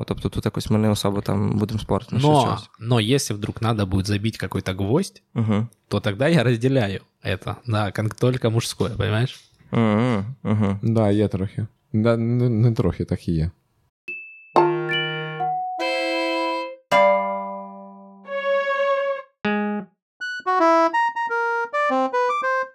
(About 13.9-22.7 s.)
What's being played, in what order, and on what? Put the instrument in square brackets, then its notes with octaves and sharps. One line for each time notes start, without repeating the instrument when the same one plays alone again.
[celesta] E7
[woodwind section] D#3 [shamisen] F4 A5
[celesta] A6 D7 F#7
F#5
[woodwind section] E4 [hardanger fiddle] C5
[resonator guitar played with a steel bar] G3 D5 F5
[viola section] C#5
[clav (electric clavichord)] G#3
[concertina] F#6
F#4
E4
A#5
A#5
A#4
D5
C4
B4
D6
C5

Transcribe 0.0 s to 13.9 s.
Тобто тут якось ми не особо там будемо спорити на щось. Но, чогось. но если вдруг надо будет забить какой-то гвоздь, Угу. то тогда я разделяю это. Да, как только мужское, понимаешь? Угу. Угу. Да, є трохи. Да, не, не трохи, так і є.